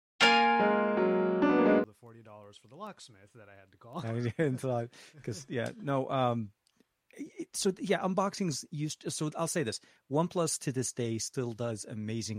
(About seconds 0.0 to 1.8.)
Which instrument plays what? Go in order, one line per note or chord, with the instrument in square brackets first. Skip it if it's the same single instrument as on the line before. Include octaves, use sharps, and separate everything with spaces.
[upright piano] A#3 [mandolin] F4 A#4 F5 G#5
[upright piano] G#3
F#3
D4
B3
A#3
G#3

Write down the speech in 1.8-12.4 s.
the forty dollars for the locksmith that I had to call. I didn't thought because yeah no um it- so yeah unboxings used so I'll say this OnePlus to this day still does amazing